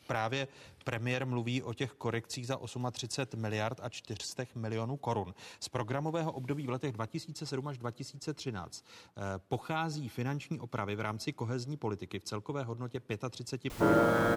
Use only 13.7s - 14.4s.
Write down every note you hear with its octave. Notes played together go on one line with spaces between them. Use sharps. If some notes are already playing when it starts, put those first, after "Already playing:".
G#1 G2 A#2 E3 G#3 C#4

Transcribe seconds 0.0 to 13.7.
právě premiér mluví o těch korekcích za 38 miliard a 400 milionů korun. Z programového období v letech 2007 až 2013 eh, pochází finanční opravy v rámci kohezní politiky v celkové hodnotě 35